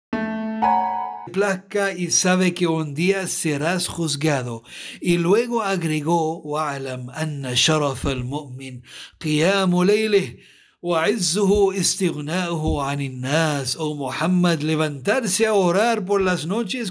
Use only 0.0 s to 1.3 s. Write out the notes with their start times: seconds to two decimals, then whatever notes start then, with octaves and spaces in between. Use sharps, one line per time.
0.13 A3
0.62 C#5 F#5 G#5 A#5 B5